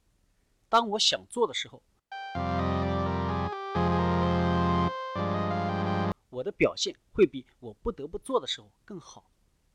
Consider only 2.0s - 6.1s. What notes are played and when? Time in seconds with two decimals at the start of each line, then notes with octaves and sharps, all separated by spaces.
2.12 G5
2.35 F2 C3 G3 F5
2.58 D#5
2.82 D5
3.06 A#4
3.28 G#4
3.52 G4
3.75 F2 C3 F3 G#3 G#4
3.92 G#4
3.99 A#4
4.22 C5
5.15 G2 F3 G#3 D5
5.34 D#5
5.50 F5
5.69 G5
5.86 G5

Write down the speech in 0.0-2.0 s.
当我想做的时候，